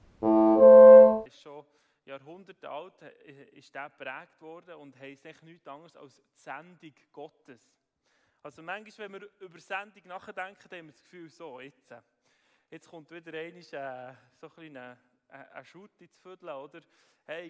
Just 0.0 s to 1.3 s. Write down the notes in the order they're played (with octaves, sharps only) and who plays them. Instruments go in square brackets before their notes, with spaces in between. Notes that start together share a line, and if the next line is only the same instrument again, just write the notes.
[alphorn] A2
[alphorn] A3 [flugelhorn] C5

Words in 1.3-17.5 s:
ist schon Jahrhunderte alt, ist der geprägt worden und heisst eigentlich nichts anderes als die Sendung Gottes. Also manchmal, wenn wir über Sendung nachdenken, haben wir das Gefühl, so, jetzt, jetzt kommt wieder einmal äh, so ein eine, eine Schute ins Viertel, oder? Hey,